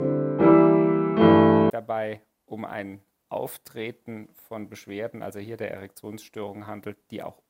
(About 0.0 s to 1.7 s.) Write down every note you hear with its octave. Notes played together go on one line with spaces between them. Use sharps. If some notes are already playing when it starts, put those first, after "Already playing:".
Already playing: D3 G3 C4 E4
E3 G3 A#3 E4
G2 E3 A3